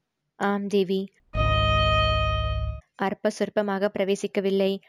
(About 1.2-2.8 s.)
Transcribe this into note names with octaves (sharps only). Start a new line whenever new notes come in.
G#1 C#2 D#5